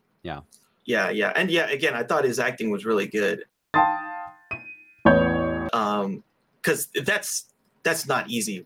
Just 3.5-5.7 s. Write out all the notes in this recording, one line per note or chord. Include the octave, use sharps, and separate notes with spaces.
F5 G5 A5 C6 D#6 A6
D#7
A1 E2 B3 C#5 G6